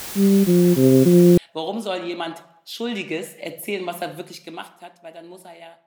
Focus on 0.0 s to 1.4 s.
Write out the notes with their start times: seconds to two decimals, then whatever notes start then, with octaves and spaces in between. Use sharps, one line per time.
0.17 G3
0.46 F3
0.76 C3
1.06 F3